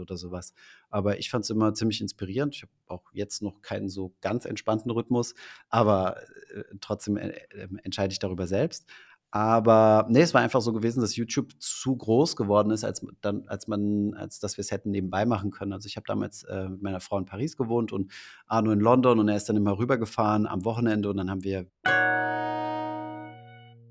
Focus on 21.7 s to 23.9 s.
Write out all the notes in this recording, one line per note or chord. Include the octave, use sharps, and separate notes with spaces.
A#2 D#4 C#5 F#5